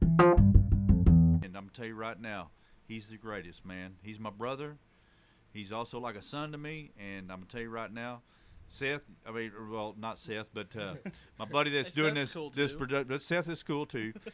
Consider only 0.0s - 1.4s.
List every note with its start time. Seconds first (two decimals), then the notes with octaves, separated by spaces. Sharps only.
0.02 E3
0.19 F3
0.37 G2
0.54 G2
0.72 G2
0.89 F2
1.06 E2